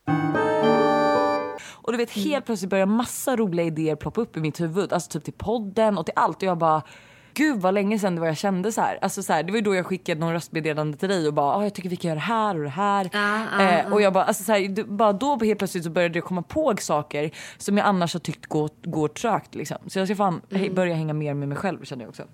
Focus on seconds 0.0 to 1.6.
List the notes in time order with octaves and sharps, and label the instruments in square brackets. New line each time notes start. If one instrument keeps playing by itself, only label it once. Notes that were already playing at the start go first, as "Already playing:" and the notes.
[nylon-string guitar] D#3 E3 [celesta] D4 [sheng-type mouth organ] F#5
[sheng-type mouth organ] D#4 A4 [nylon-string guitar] D#5 [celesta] G6
[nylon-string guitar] D#2 [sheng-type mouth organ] D4 G5 [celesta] A4 G7
[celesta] G#4 A4
[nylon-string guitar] B4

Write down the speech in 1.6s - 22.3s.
Och du vet mm. helt plötsligt börjar massa roliga idéer ploppa upp i mitt huvud. Alltså typ till podden och till allt. Och jag bara Gud vad länge sedan det var jag kände så här. Alltså så här, det var ju då jag skickade någon röstmeddelande till dig och bara ah, jag tycker vi kan göra det här och det här. Uh, uh, eh, och jag bara, alltså så här, bara då helt plötsligt så började jag komma på saker som jag annars har tyckt går, går trögt liksom. Så jag ska fan mm. börja hänga mer med mig själv känner jag också.